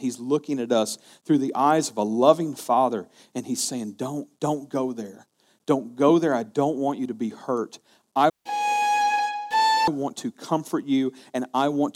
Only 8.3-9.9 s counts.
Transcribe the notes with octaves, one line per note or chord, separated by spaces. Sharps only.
G#5
A5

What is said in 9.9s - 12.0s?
want to comfort you, and I want